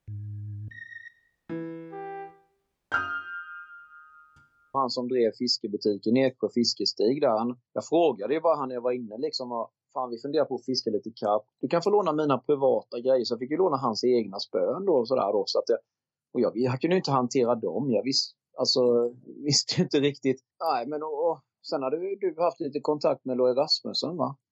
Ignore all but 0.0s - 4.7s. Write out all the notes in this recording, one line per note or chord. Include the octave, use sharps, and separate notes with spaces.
G#2
A#6
E3
G4
D#6 F6 G6